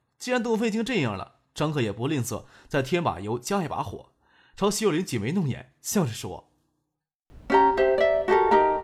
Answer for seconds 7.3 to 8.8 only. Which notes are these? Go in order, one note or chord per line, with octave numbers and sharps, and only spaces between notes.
C#4 G4 A#5
G4 C5 E5
D5 E5
F#4 G4 A4 A#4
D#4 G4 A#4 A#5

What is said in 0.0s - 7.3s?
既然杜飞已经这样了。张克也不吝啬，再添把油，加一把火，朝徐若琳挤眉弄眼，笑着说